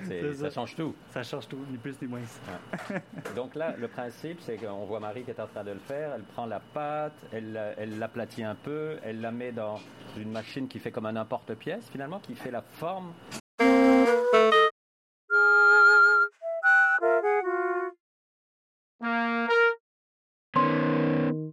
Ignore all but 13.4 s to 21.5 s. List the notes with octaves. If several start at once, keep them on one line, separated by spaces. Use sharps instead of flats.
A#3 C4
B4
A3
A4 D#5
G#4 F6
E5
G5 E6 F#6
F4 A#4 E5
G#4 F#5
F4 F#4
A#3
A#4
D#3 B3 C#4 C6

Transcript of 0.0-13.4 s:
que ça. change tout. Ça change tout, ni plus ni moins. Donc là, le principe, c'est qu'on voit Marie qui est en train de le faire. Elle prend la pâte, elle, elle l'aplatit un peu, elle la met dans une machine qui fait comme un emporte-pièce finalement, qui fait la forme